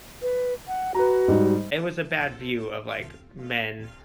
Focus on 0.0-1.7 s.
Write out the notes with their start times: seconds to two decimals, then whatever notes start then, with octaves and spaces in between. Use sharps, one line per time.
0.22 B4
0.68 F#5
0.95 F#4 B4 A#5
1.28 G#2 G3 D#4